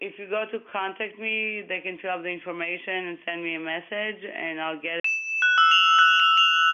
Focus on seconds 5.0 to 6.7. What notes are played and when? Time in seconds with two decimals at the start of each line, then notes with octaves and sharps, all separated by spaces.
5.04 E7
5.42 F#6
5.58 E6
5.71 F7
5.99 F#6
6.20 F7
6.37 F7